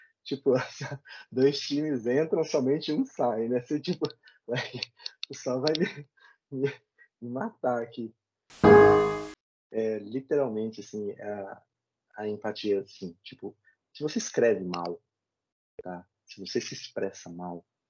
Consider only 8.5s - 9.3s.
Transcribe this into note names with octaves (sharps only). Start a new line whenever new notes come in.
G#1 G#4